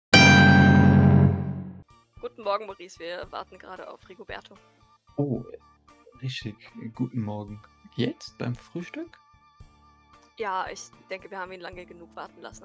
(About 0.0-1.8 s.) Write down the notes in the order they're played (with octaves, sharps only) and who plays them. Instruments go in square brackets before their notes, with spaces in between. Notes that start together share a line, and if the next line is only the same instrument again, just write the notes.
[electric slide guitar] F#2 C#3 G3 [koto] G5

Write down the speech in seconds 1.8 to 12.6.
Guten Morgen, Maurice. Wir warten gerade auf Rigoberto. Oh, richtig. Guten Morgen. Jetzt beim Frühstück? Ja, ich denke, wir haben ihn lange genug warten lassen.